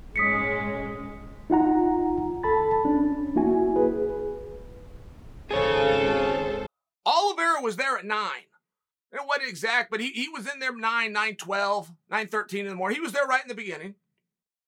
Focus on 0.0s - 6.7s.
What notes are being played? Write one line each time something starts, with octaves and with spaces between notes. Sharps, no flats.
D#1 G#2 G#3 C#4 D#6 B6 C#7
D#4 F4 F#5 A#5
D#2 A4 A5 B5 A6
C#4 D4
A#3 E4 F#4 G#5
G#4 B4
G#1 G#4 A4 C5 C#5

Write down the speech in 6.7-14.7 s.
Oliveira was there at nine. It wasn't exact, but he, he was in there 9, 9, 12, 9, 13 in the morning. He was there right in the beginning.